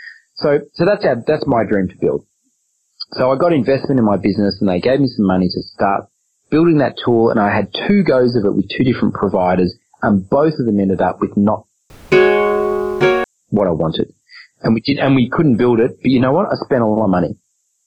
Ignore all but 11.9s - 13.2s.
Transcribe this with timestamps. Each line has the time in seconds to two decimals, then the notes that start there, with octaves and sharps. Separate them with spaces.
12.12 G#3 F#4 C#5
13.01 A#3 F#4 A#4 C#5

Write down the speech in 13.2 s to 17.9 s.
what I wanted. And we did, and we couldn't build it, but you know what? I spent a lot of money.